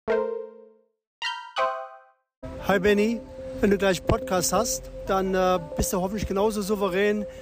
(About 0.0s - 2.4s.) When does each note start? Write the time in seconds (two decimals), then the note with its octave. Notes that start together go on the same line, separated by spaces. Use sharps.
0.08 A3 A#4 C5
1.22 A#5 B5 F6 G6
1.56 C5 E5 G5 C#6 D#6 F#6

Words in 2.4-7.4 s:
Hi Benny, wenn du gleich Podcast hast, dann äh, bist du hoffentlich genauso souverän